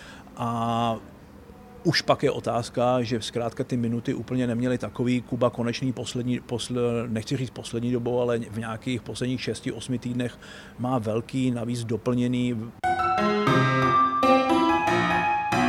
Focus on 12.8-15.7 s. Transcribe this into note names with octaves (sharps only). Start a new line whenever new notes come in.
F#5
E6
G#3
C3
D6
C4
E4
G#5
A#1
G#5
B1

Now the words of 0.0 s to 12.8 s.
A už pak je otázka, že zkrátka ty minuty úplně neměly takový. Kuba konečný poslední, posl, nechci říct poslední dobou, ale v nějakých posledních 6-8 týdnech má velký, navíc doplněný